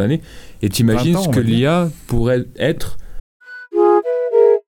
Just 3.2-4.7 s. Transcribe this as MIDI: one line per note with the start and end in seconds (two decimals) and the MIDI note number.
3.41 3.62 90
3.73 3.98 65
3.73 3.98 68
4.05 4.29 71
4.05 4.29 76
4.30 4.53 68
4.30 4.53 70
4.30 4.53 76